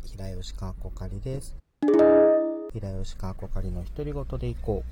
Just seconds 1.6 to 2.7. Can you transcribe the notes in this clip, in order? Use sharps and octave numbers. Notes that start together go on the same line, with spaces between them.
D4
G#4
E4
D#5